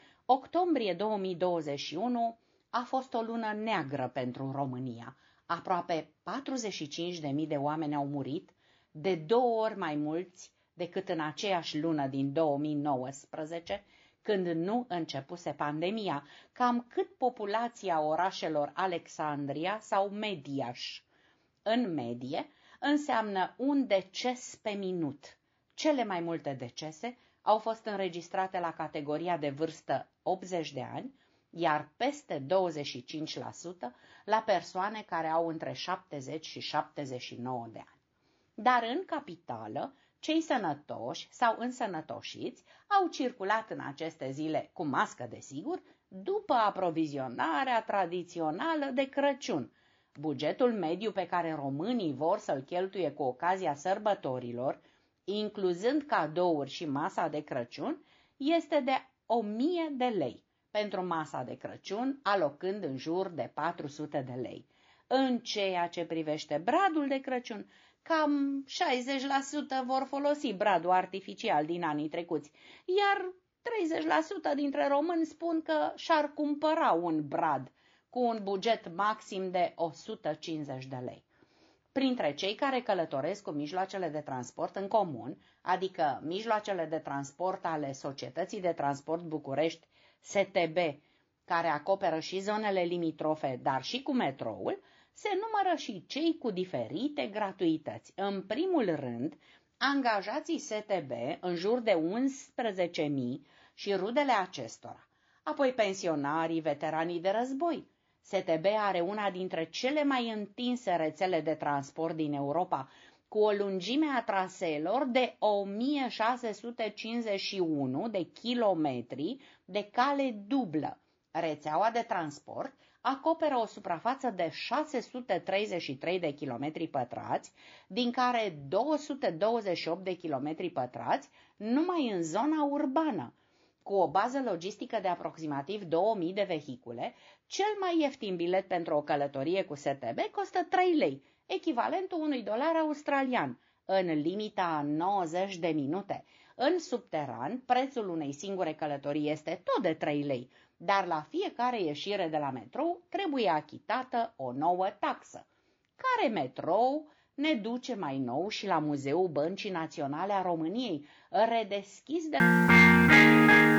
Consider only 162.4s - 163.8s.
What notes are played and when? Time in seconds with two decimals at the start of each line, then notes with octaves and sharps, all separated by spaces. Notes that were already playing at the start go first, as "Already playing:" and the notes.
Already playing: F3 A#3
162.68 F2 F3 A#3
163.08 D#3 A#3 D#4 G#4
163.48 D#3 A#3 D#4 G#4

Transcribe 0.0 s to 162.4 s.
Octombrie 2021 a fost o lună neagră pentru România. Aproape 45 de mii de oameni au murit, de două ori mai mulți decât în aceeași lună din 2019, când nu începuse pandemia, cam cât populația orașelor Alexandria sau Mediaș. În medie, înseamnă un deces pe minut. Cele mai multe decese au fost înregistrate la categoria de vârstă 80 de ani, iar peste 25% la persoane care au între 70 și 79 de ani. Dar în capitală, cei sănătoși sau însănătoșiți au circulat în aceste zile cu mască, desigur, după aprovizionarea tradițională de Crăciun. Bugetul mediu pe care românii vor să-l cheltuie cu ocazia sărbătorilor, incluzând cadouri și masa de Crăciun, este de 1000 de lei, pentru masa de Crăciun alocând în jur de 400 de lei. În ceea ce privește bradul de Crăciun, cam 60% vor folosi bradul artificial din anii trecuți, iar 30% dintre români spun că și-ar cumpăra un brad cu un buget maxim de 150 de lei. Printre cei care călătoresc cu mijloacele de transport în comun, adică mijloacele de transport ale Societății de Transport București, STB, care acoperă și zonele limitrofe, dar și cu metroul, se numără și cei cu diferite gratuități. În primul rând, angajații STB, în jur de 11.000 și rudele acestora, apoi pensionarii, veteranii de război. STB are una dintre cele mai întinse rețele de transport din Europa, cu o lungime a traseelor de 1651 de kilometri de cale dublă. Rețeaua de transport acoperă o suprafață de 633 de kilometri pătrați, din care 228 de kilometri pătrați numai în zona urbană. Cu o bază logistică de aproximativ 2000 de vehicule, cel mai ieftin bilet pentru o călătorie cu STB costă 3 lei, echivalentul unui dolar australian, în limita 90 de minute. În subteran, prețul unei singure călătorii este tot de 3 lei, dar la fiecare ieșire de la metrou trebuie achitată o nouă taxă. Care metrou ne duce mai nou și la Muzeul Băncii Naționale a României, redeschis de